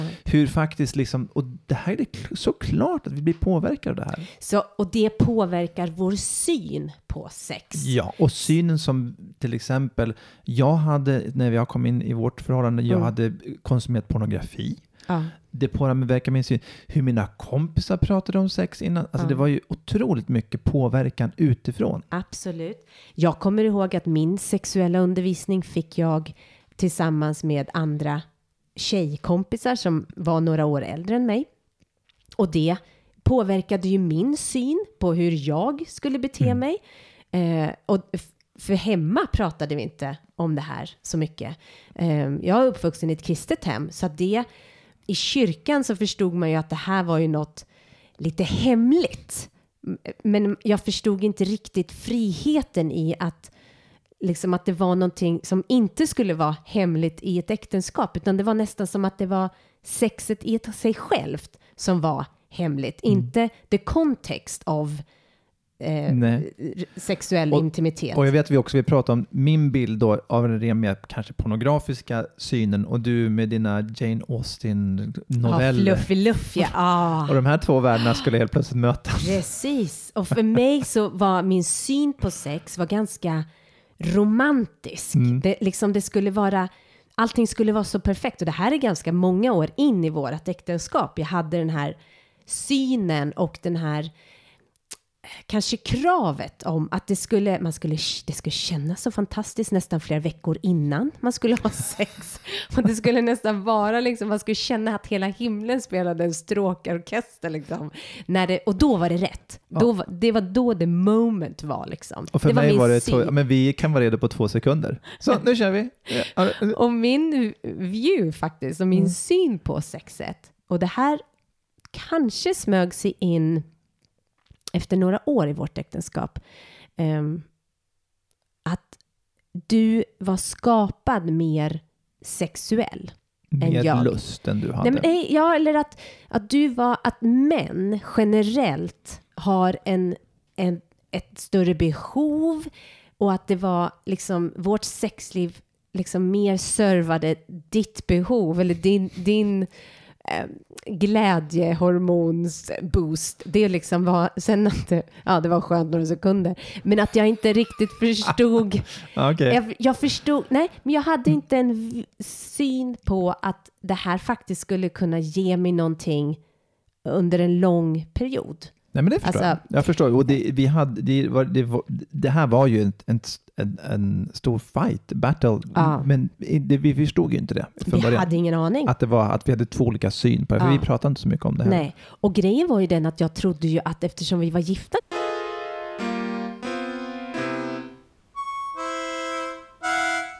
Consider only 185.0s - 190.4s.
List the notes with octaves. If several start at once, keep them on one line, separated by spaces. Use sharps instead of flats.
F4 G#4 A4 B4 D#5
G3 A#3 F4 G4
B3 C4 F4
C3 B3 C4 E4
C#6
E4 C5
E4 F5 F#5